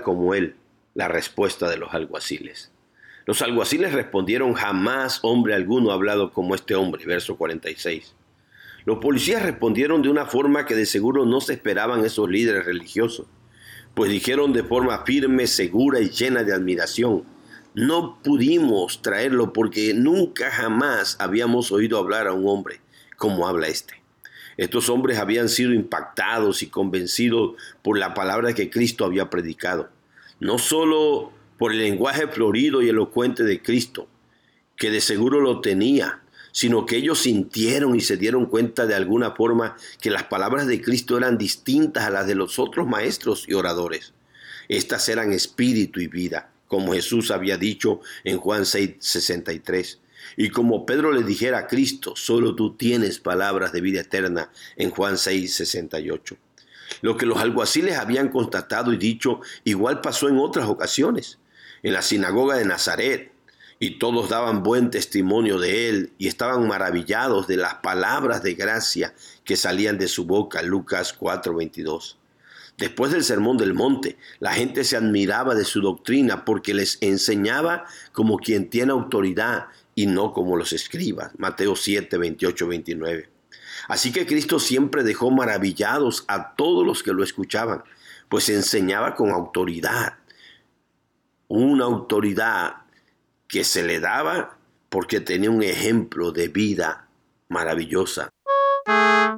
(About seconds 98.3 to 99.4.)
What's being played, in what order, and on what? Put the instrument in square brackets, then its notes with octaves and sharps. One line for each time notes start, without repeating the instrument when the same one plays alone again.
[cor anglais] C#5
[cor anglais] A3 [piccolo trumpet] G#4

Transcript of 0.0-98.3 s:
como Él, la respuesta de los alguaciles. Los alguaciles respondieron, jamás hombre alguno ha hablado como este hombre, verso 46. Los policías respondieron de una forma que de seguro no se esperaban esos líderes religiosos, pues dijeron de forma firme, segura y llena de admiración, no pudimos traerlo porque nunca jamás habíamos oído hablar a un hombre como habla este. Estos hombres habían sido impactados y convencidos por la palabra que Cristo había predicado. No solo por el lenguaje florido y elocuente de Cristo, que de seguro lo tenía, sino que ellos sintieron y se dieron cuenta de alguna forma que las palabras de Cristo eran distintas a las de los otros maestros y oradores. Estas eran espíritu y vida, como Jesús había dicho en Juan 6, 63. Y como Pedro le dijera a Cristo, solo tú tienes palabras de vida eterna en Juan 6, 68. Lo que los alguaciles habían constatado y dicho igual pasó en otras ocasiones en la sinagoga de Nazaret, y todos daban buen testimonio de él y estaban maravillados de las palabras de gracia que salían de su boca. Lucas 4:22. Después del sermón del monte, la gente se admiraba de su doctrina porque les enseñaba como quien tiene autoridad y no como los escribas. Mateo 7, 28, 29. Así que Cristo siempre dejó maravillados a todos los que lo escuchaban, pues enseñaba con autoridad una autoridad que se le daba porque tenía un ejemplo de vida maravillosa,